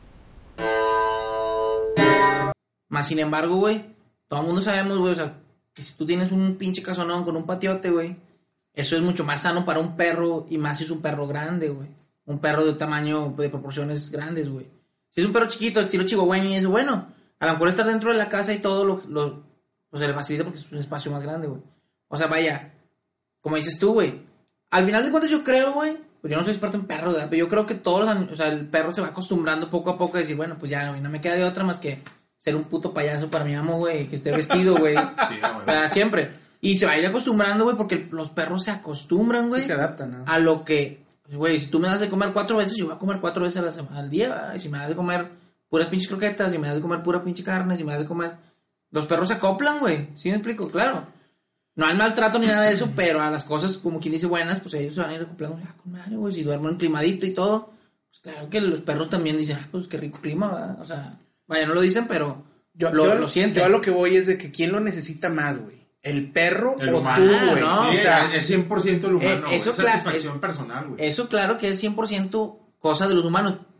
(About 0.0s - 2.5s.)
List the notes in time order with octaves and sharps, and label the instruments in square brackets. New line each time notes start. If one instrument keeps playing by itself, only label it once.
[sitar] A2
[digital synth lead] C#3 [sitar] G3 D#4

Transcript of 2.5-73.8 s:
Más sin embargo, güey, todo el mundo sabemos, güey, o sea, que si tú tienes un pinche casonón con un patiote, güey, eso es mucho más sano para un perro y más si es un perro grande, güey. Un perro de tamaño, de proporciones grandes, güey. Si es un perro chiquito, estilo chihuahueño, es bueno. A lo mejor estar dentro de la casa y todo lo, lo pues se le facilita porque es un espacio más grande, güey. O sea, vaya, como dices tú, güey. Al final de cuentas yo creo, güey, pues yo no soy experto en perros, pero yo creo que todos los, o sea, el perro se va acostumbrando poco a poco a decir, bueno, pues ya, güey, no me queda de otra más que ser un puto payaso para mi amo, güey, que esté vestido, güey. Sí. ¿verdad? Siempre. Y se va a ir acostumbrando, güey, porque los perros se acostumbran, güey Sí se adaptan, ¿no? a lo que, güey, si tú me das de comer cuatro veces, yo voy a comer cuatro veces a la sema- al día, ¿verdad? y si me das de comer puras pinches croquetas, si me das de comer pura pinche carne, si me das de comer... Los perros se acoplan, güey, ¿sí me explico? Claro. No hay maltrato ni nada de eso, pero a las cosas, como quien dice, buenas, pues ellos se van a ir acoplando, con madre, güey, si duermo en climadito y todo, pues claro que los perros también dicen, ah, pues qué rico clima, ¿verdad? O sea, vaya, no lo dicen, pero Yo lo, yo- lo sienten. Yo a lo que voy es de que quién lo necesita más, güey. ¿El perro El o humano. tú, Ah, güey? no, Sí, o sea, es 100% el humano, eh, eso es satisfacción eh, personal, güey. Eso claro que es 100% cosa de los humanos.